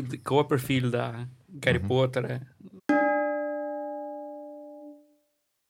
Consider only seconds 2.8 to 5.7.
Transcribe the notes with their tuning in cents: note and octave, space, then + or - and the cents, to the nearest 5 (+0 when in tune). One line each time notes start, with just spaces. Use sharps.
D4 +10